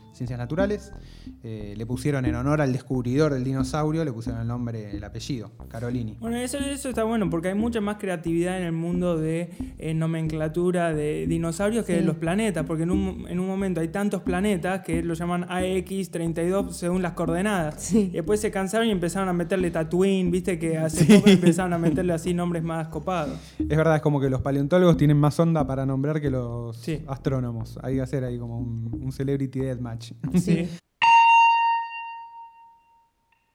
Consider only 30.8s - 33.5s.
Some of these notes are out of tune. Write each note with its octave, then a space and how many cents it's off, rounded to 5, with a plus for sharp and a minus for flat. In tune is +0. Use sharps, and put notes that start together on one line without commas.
A#5 -15